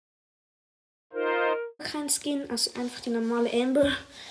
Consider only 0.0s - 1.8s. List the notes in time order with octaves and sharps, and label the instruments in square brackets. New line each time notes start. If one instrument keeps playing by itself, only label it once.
[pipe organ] D#4 F4 C5 [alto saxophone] A#4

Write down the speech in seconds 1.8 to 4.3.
keinen Skin, also einfach die normale Amber.